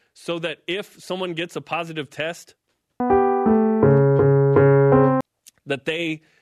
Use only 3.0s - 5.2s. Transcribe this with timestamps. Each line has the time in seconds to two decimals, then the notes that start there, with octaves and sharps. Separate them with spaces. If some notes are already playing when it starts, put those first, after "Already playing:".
Already playing: B3
3.10 G4
3.46 A3
3.83 C#3
4.19 C#3
4.56 C#3
4.92 C4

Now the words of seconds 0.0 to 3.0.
so that if someone gets a positive test,